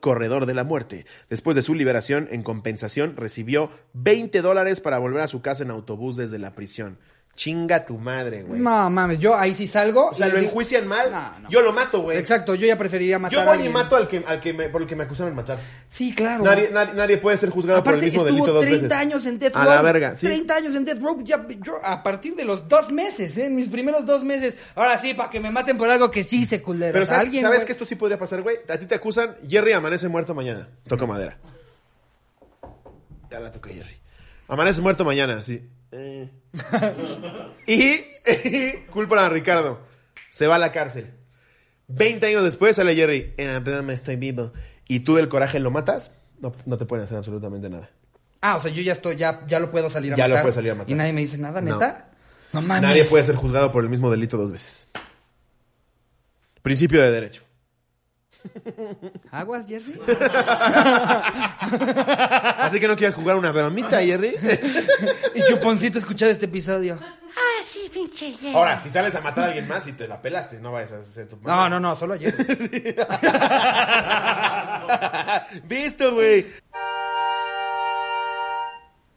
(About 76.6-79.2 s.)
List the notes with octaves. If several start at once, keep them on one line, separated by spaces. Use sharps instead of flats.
G4 A#4 D5 G5 A#5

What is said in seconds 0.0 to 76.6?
Corredor de la Muerte. Después de su liberación, en compensación, recibió 20 dólares para volver a su casa en autobús desde la prisión. Chinga tu madre, güey. No mames, yo ahí sí salgo. O sea, y lo enjuician mal. No, no. Yo lo mato, güey. Exacto, yo ya preferiría matar Yo a voy y alguien. mato al que, al que me, por el que me acusaron de matar. Sí, claro. Nadie, nadie, nadie puede ser juzgado Aparte, por el mismo delito dos 30 veces. años en Death A Row. la verga, sí. 30 años en Death Row. Ya, yo, a partir de los dos meses, ¿eh? En mis primeros dos meses. Ahora sí, para que me maten por algo que sí se culero. Pero ¿sabes, alguien, ¿sabes güey- que esto sí podría pasar, güey? A ti te acusan, Jerry amanece muerto mañana. Toca madera. Ya la toca Jerry. Amanece muerto mañana, sí. Eh. y culpan a Ricardo. Se va a la cárcel. 20 años después sale Jerry. Eh, perdón, estoy vivo. Y tú del coraje lo matas, no, no te pueden hacer absolutamente nada. Ah, o sea, yo ya estoy, ya, ya lo puedo salir a Ya lo matar. puedes salir a matar. Y nadie me dice nada. ¿neta? No, mames. Nadie puede ser juzgado por el mismo delito dos veces. Principio de derecho. ¿Aguas, Jerry? Así que no quieras jugar una bromita, Jerry. y Chuponcito escuchar este episodio. Ah, sí, pinche Jerry. Ahora, si sales a matar a alguien más y te la pelaste, no vayas a hacer tu No, no, no, solo a Jerry. Visto, güey.